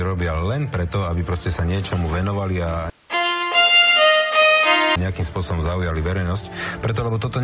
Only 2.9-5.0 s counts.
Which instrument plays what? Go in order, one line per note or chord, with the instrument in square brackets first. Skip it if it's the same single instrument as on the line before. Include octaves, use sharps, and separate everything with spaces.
[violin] F4
F5 F6
D#5
D#5 D#6
D#4 F4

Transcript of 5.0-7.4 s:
nejakým spôsobom zaujali verejnosť. Preto, lebo toto